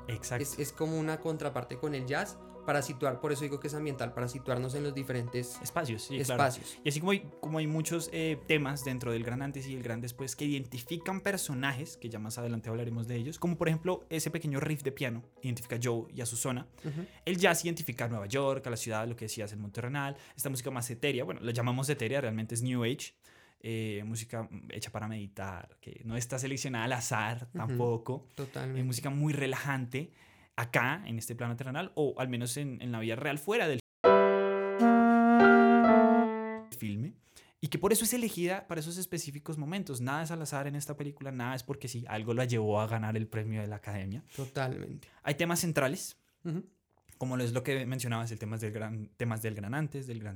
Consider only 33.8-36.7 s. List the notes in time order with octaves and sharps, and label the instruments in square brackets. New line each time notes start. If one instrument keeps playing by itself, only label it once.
[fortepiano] G3 B4 E5
[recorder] A#3
[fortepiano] G4 F6
A3 E5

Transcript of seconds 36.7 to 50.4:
filme. Y que por eso es elegida para esos específicos momentos. Nada es al azar en esta película, nada es porque sí, algo la llevó a ganar el premio de la academia. Totalmente. Hay temas centrales, Ujú. como es lo que mencionabas, el temas del gran, temas del gran antes, del gran